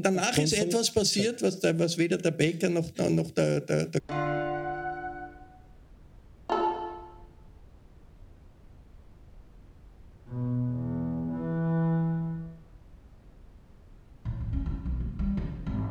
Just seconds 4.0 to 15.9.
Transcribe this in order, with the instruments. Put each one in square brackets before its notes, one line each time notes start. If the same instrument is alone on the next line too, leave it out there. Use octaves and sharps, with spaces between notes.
[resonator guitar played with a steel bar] D3 F4 [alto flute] F#5
[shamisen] F4 A4
[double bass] B2
E2
E3
[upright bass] A2
D#2
C#4
E4
B1
A#3
G3
C#3
D#3
G#1